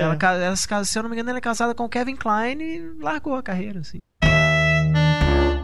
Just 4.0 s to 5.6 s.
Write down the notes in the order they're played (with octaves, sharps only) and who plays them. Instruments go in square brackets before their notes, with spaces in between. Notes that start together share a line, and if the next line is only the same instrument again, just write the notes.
[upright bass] D#2 D#3 [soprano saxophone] E5
[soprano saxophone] D4
[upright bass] C#2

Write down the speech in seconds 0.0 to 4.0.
ela, ela se eu não me engano, ela é casada com o Kevin Klein e largou a carreira, assim.